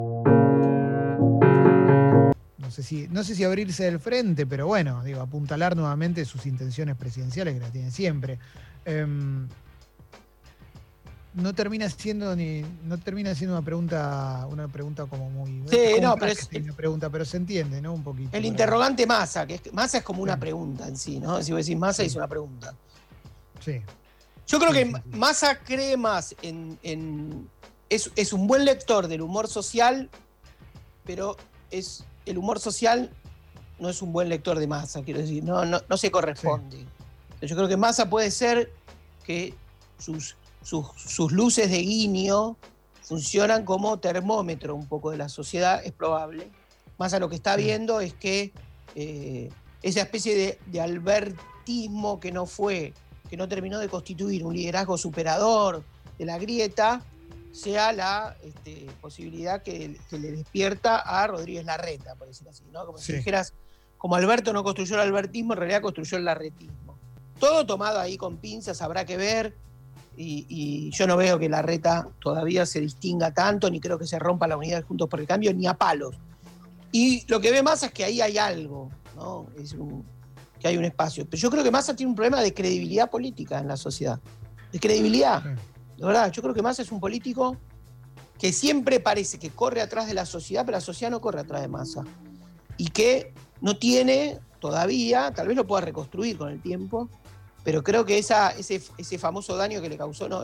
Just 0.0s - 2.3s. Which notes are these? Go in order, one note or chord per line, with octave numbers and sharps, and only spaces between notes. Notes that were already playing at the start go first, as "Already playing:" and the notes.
Already playing: A#2 A#3
A#2 C#3 A#3 C#4
A#2 A#3 C#4
C#3 F#3
C#3 F#3
C#3
A#2 C#3 A#3 C#4